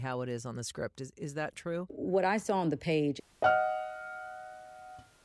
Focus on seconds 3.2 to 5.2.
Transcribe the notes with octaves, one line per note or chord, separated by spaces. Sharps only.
D#5 F#5 F6